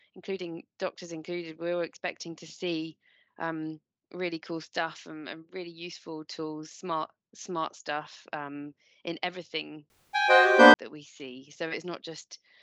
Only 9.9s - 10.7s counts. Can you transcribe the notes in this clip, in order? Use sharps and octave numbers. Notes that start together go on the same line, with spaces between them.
G5 G#5
F#4 C5 D#5 G5
G4
A#3 B3 D4 B4 C5 G6